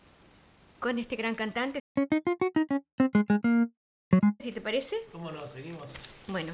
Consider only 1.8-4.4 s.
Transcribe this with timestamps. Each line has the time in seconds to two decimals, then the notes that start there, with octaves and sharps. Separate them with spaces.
1.97 C#4
2.12 D#4
2.27 F4
2.41 F#4
2.56 D#4
2.71 C#4
3.00 C4
3.15 G#3
3.30 G#3
3.44 A#3
4.13 F#3
4.23 G#3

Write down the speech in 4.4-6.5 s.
si te parece. ¿Cómo no? Seguimos. Bueno,